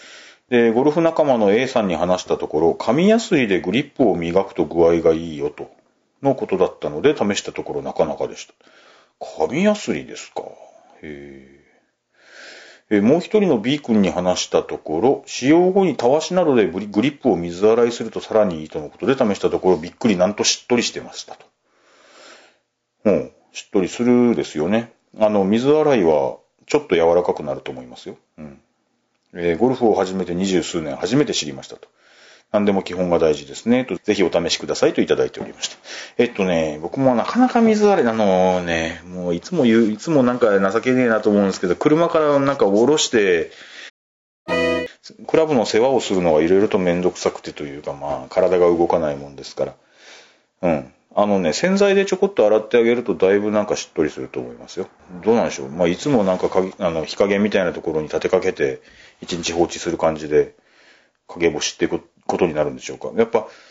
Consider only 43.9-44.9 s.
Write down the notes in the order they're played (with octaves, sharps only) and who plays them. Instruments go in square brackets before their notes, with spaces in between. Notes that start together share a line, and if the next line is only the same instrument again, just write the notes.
[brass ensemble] F2 E4 D#5 [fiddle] B4